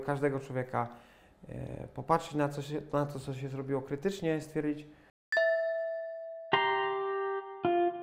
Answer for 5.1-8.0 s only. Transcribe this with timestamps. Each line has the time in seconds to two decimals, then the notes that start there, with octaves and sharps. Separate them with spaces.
5.32 E5 A6
6.53 G4 A#5 C6
7.65 F4